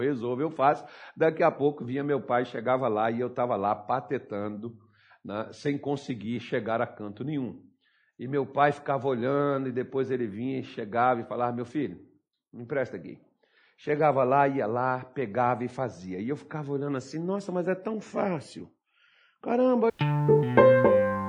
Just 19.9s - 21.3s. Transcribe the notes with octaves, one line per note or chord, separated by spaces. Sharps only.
D3
A4
B2
C5
G2 C5